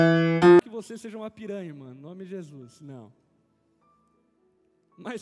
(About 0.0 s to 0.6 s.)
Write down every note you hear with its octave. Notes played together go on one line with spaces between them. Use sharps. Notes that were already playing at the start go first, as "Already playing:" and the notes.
Already playing: E3
F3